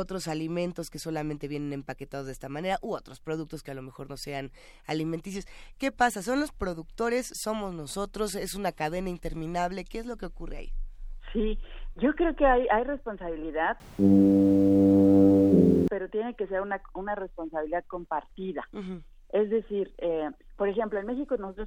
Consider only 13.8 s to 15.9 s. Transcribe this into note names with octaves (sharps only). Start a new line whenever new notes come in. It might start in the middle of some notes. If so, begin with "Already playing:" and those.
G2
F2